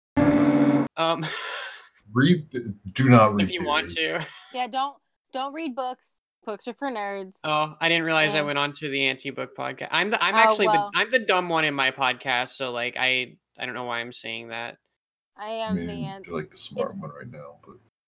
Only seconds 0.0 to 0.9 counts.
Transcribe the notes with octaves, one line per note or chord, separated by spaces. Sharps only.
C#3 A#3 D4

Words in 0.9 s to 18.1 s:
Um, read. th- Do not read. if you want to. Yeah, don't don't read books. Books are for nerds. Oh, I didn't realize I went on to the anti-book podcast. I'm the I'm Oh, actually well. the I'm the dumb one in my podcast, so like I I don't know why I'm saying that. I I am mean, the an- you're like the smart one right now, but